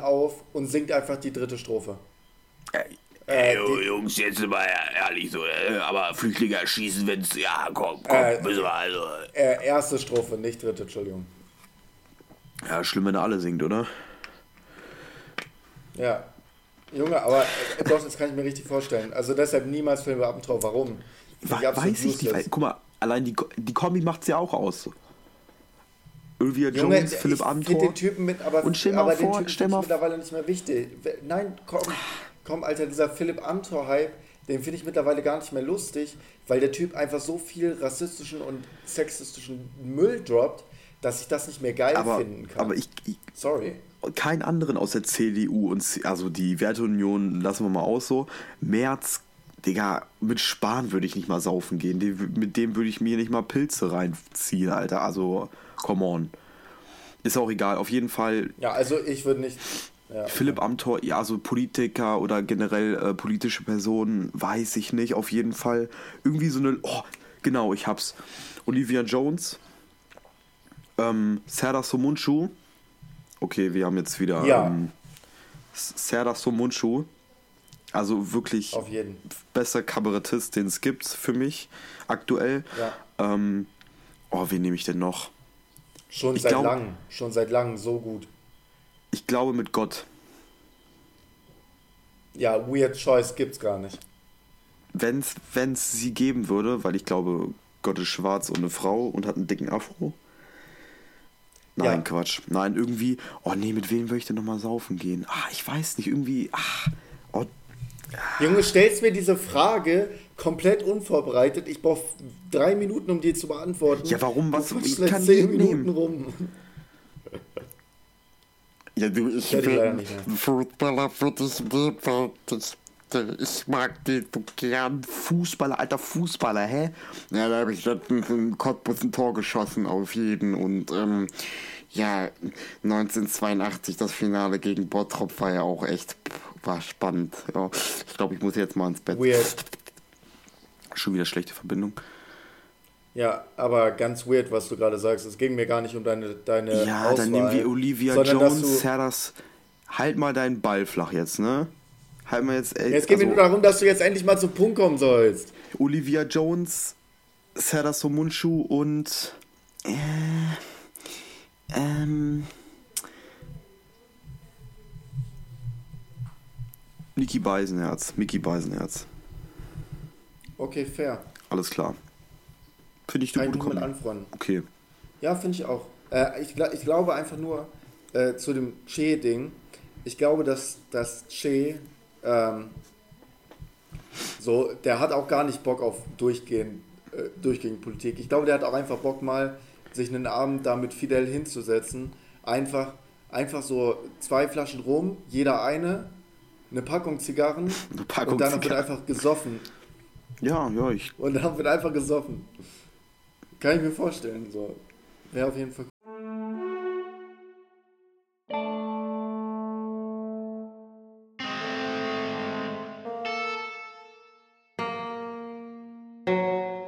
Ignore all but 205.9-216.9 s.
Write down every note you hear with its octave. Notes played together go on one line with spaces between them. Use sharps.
A3
F#4
A3 D5 A5
G#3 C4
A3
A#3
A4
A#3
F#3